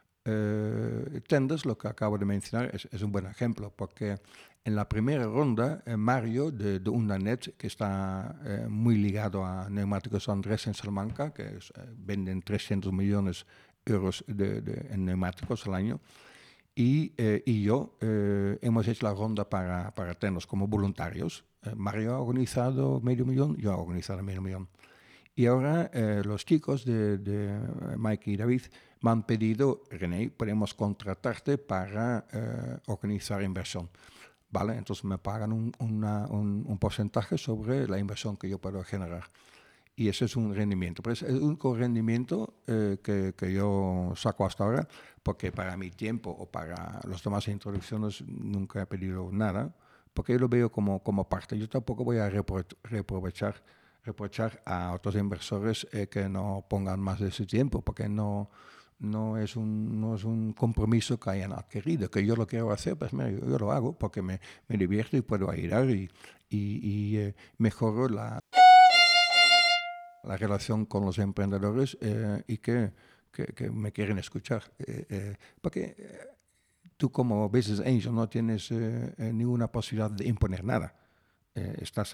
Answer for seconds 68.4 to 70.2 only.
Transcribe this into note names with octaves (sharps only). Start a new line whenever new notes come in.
F#5
F5
F5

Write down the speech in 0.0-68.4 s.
eh, Tenders, lo que acabo de mencionar, es, es, un buen ejemplo, porque en la primera ronda, eh, Mario de, de, Undanet, que está eh, muy ligado a Neumáticos Andrés en Salamanca, que eh, venden 300 millones euros de, de, en neumáticos al año, y, y yo hemos hecho la ronda para, para Tenders como voluntarios. Mario ha organizado medio millón, yo he organizado medio millón. Y ahora eh, los chicos de, de, Mike y David me han pedido, René, podemos contratarte para eh, organizar inversión. Vale, entonces me pagan un, una, un, un, porcentaje sobre la inversión que yo puedo generar. Y ese es un rendimiento. Pero es el único rendimiento eh, que, que, yo saco hasta ahora, porque para mi tiempo o para las demás introducciones nunca he pedido nada, porque yo lo veo como, como parte. Yo tampoco voy a repro reaprovechar reprochar a otros inversores eh, que no pongan más de su tiempo, porque no, no, es un, no es un compromiso que hayan adquirido. Que yo lo quiero hacer, pues mira, yo, yo lo hago porque me, me, divierto y puedo ayudar y, y, y eh, mejoro la,